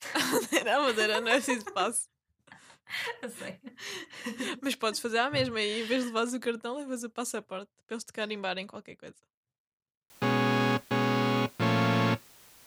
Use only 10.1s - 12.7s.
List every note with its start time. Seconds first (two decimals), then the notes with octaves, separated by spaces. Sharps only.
10.22 B2 G#3 C#4
10.91 B2 G#3 C#4
11.59 A#2 F3 A3 C#4